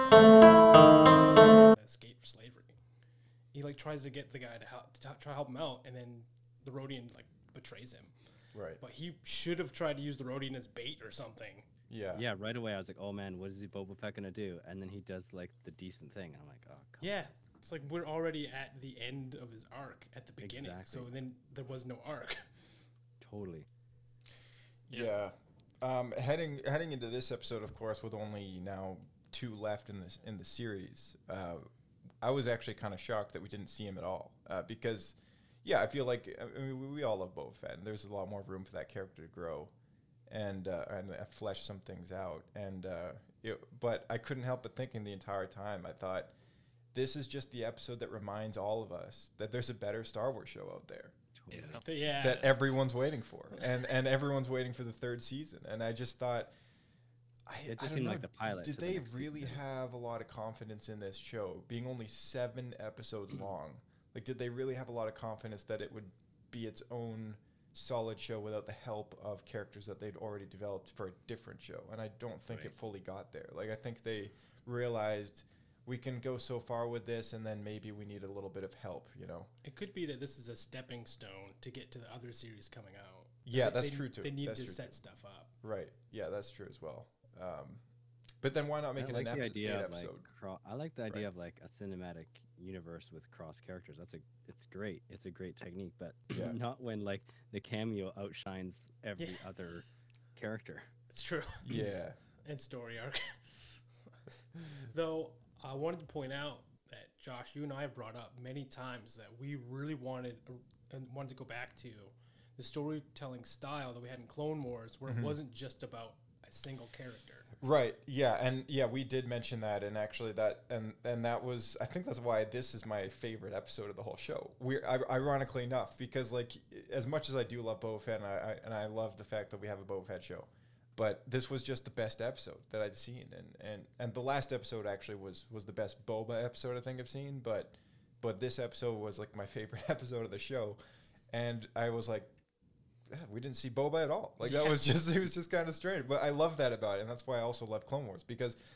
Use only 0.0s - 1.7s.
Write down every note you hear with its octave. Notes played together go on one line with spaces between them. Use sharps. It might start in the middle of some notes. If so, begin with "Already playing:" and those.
Already playing: C4
A3
E4
D#3
C4
A3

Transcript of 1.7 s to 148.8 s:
to escape slavery. He like tries to get the guy to help to try to help him out, and then the Rodian like betrays him. Right. But he should have tried to use the Rodian as bait or something. Yeah. Yeah, right away I was like, oh man, what is he Boba Fett gonna do? And then he does like the decent thing, and I'm like, oh. Come Yeah, it's like we're already at the end of his arc at the beginning. Exactly. So then there was no arc. Totally. Yeah. Um, heading heading into this episode, of course, with only now two left in this in the series, uh, I was actually kind of shocked that we didn't see him at all. Uh, because, yeah, I feel like I mean, we, we all love Boba Fett, and there's a lot more room for that character to grow, and uh, and uh, flesh some things out. And uh, it, but I couldn't help but thinking the entire time, I thought, this is just the episode that reminds all of us that there's a better Star Wars show out there Yeah. yeah. that everyone's waiting for, and and everyone's waiting for the third season. And I just thought, I, It just I seemed know, like the pilot Did to the they really season. have a lot of confidence in this show, being only seven episodes mm. long? Like, did they really have a lot of confidence that it would be its own solid show without the help of characters that they'd already developed for a different show? And I don't think it fully got there. Like, I think they realized. We can go so far with this, and then maybe we need a little bit of help, you know. it could be that this is a stepping stone to get to the other series coming out. Yeah, They- that's they- true, too. They need That's to set too. stuff up. Right. Yeah, that's true as well. Um, but then why not make I it like an the epi- idea eight of episode? like cro- I like the idea Right. of like a cinematic universe with cross characters. That's a it's great. It's a great technique, but Yeah. not when like the cameo outshines every Yeah. other character. It's true. yeah. and story arc. Though I wanted to point out that Josh, you and I have brought up many times that we really wanted uh, and wanted to go back to the storytelling style that we had in Clone Wars, where it wasn't just about a single character. Right. Yeah, and yeah, we did mention that, and actually that, and and that was, I think that's why this is my favorite episode of the whole show. We're ironically enough, because like as much as I do love Boba Fett, and I, I and I love the fact that we have a Boba Fett show, but this was just the best episode that I'd seen, and and and the last episode actually was was the best Boba episode I think I've seen, but but this episode was like my favorite episode of the show, and I was like, yeah, we didn't see Boba at all. Like that was just it was just kind of strange. But I love that about it, and that's why I also love Clone Wars because